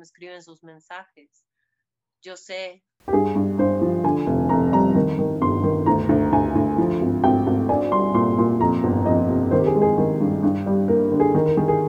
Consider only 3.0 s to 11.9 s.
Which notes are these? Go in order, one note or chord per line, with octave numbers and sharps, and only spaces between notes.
G4
G2 G#4
G2
G2 C5
F3
D3 G#5
F1
F1 A#5
G3 A#5
D#3
D#3
G1 C6
D#3
D2 A#5
D2
D2 G#5
D2
F3
G#1
G#1 G5
G#1
D4 G#5
G3 C6
A#2 C6
A#2
F2 A#5
G1
F2 D#5
C3
D#3 C5
G4
G#4
G#3
G#4
D#3
G2
G2
G3
A#3 A#4
D3
G#4
D#3 A#4
A#4
D#3 G#4
G#4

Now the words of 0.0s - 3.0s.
me escribe en sus mensajes. Yo sé